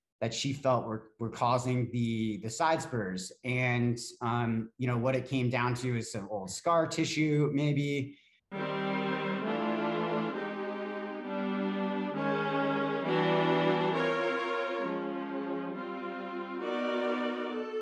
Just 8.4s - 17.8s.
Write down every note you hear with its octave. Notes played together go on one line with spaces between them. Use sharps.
D#3 G3 C4
E3 A3 D4 F4
G#3 C4 D#4 G4
G3 B3 D4
D#3 G#3 C#4
E3 G3 B3 D4 F#4
C4 F4 A#4 C#5
F3 G#3 C#4
G3 C4 F4
B3 D#4 F#4 A#4 D5
A4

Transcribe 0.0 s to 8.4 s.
that she felt were, were causing the the side spurs. And um, you know what it came down to is some old scar tissue maybe